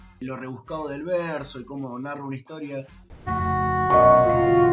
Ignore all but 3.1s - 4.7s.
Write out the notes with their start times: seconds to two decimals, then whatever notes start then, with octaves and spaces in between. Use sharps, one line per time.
3.27 F2 C#3 A3 F#4
3.90 B1 F#2 C3 D#5 C#6
4.25 D#1 C#2 F4